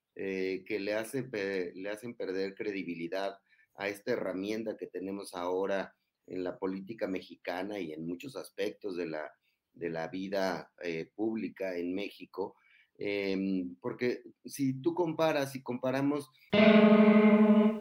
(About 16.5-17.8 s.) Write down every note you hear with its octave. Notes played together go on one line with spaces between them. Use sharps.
G#3 A3